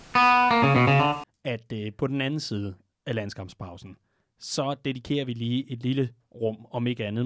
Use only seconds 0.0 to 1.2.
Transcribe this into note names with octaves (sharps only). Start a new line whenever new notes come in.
B3
A#3
C#3
B2
C#3
D3